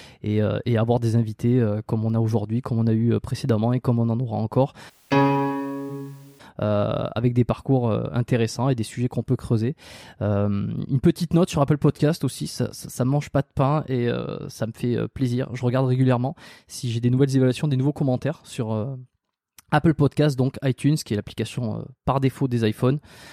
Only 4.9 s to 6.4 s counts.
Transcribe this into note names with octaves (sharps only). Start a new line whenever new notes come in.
C#3